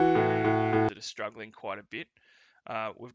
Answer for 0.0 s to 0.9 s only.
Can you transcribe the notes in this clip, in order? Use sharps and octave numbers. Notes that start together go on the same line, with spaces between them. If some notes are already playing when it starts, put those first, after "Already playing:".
Already playing: E3 F#4
A2
A2
A2